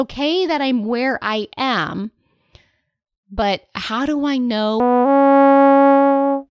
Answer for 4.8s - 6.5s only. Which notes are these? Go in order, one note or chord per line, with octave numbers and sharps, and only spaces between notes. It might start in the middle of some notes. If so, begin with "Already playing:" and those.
Already playing: B3
C#4